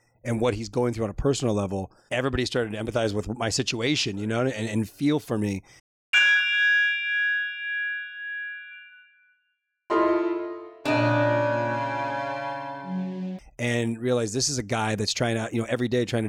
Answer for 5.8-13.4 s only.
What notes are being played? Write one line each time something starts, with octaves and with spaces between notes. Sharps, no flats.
F#6 G#6 D7 F7
E4 F4 A4 D#5 B5 C6
A#2 C#3 D4 D#5
A5 C6
F#3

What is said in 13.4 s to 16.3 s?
and realize this is a guy that's trying to, you know, every day trying to